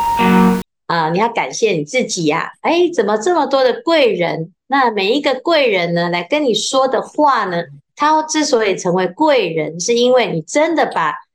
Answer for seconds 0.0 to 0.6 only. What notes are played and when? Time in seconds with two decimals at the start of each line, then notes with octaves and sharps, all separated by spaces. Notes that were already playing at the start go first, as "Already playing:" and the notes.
Already playing: A#5
0.19 F#3 A#3